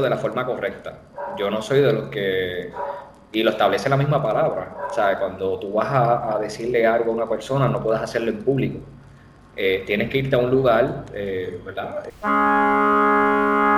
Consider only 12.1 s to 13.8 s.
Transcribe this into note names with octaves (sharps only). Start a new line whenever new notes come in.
G#3 C#4 G#4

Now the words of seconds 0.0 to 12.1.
de la forma correcta. Yo no soy de los que, y lo establece la misma palabra, o sea, cuando tú vas a, decirle algo a una persona, no puedes hacerlo en público. Eh, tienes que irte a un lugar eh, ¿verdad?